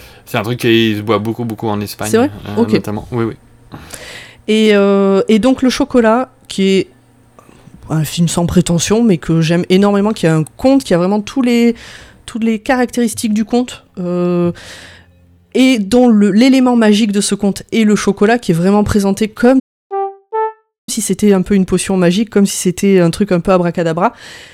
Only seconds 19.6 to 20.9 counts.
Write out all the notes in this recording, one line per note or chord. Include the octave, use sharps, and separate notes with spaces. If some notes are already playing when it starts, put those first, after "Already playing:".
G4
A4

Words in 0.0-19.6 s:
C'est un truc qui se boit beaucoup, beaucoup en Espagne. C'est vrai? euh, Ok. Notamment. Oui, oui. Et, et donc le chocolat, qui est un film sans prétention, mais que j'aime énormément, qui a un conte, qui a vraiment tous les, toutes les caractéristiques du conte, euh, et dont l'élément magique de ce conte est le chocolat, qui est vraiment présenté comme